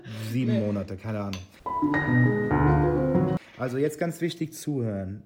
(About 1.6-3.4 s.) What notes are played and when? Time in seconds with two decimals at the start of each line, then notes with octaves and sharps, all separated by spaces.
1.66 B5
1.82 D3
1.94 A#6
2.07 B2
2.25 G#3
2.51 D2
2.67 F4
2.83 B4
2.95 C4
3.14 F#3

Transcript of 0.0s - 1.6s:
sieben nee. Monate, keine Ahnung.